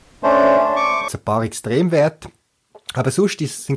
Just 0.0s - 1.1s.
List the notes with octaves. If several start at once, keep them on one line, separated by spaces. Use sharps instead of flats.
A3 C#4 D4 C5
C#6 D6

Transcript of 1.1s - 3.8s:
so ein paar Extremwerte. Aber sonst sind